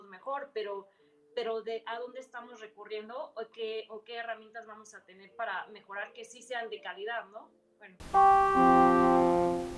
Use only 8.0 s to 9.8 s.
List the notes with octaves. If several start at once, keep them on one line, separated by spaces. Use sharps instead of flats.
G4 G5 C#6
F3 C4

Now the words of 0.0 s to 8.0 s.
mejor, pero pero de a dónde estamos recurriendo o qué, o qué herramientas vamos a tener para mejorar que sí sean de calidad, ¿no?